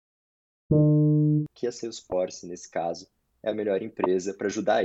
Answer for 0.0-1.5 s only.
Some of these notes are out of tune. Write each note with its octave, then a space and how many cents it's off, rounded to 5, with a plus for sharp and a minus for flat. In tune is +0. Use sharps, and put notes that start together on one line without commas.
D3 +45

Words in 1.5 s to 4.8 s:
que a Salesforce, nesse caso, é a melhor empresa para ajudar